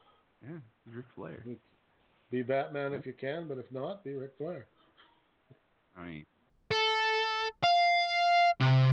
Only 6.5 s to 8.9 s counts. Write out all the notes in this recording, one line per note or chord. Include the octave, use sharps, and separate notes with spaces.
A4
F5
C3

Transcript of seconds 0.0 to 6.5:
Yeah, Ric Flair. Be Batman if you can, but if not, be Ric Flair. I mean,